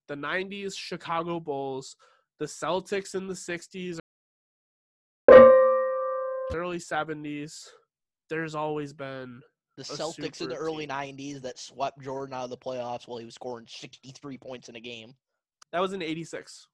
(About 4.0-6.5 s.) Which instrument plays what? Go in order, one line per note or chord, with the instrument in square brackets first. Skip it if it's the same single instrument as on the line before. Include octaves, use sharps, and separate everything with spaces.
[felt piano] C5 C#5 D6 A#6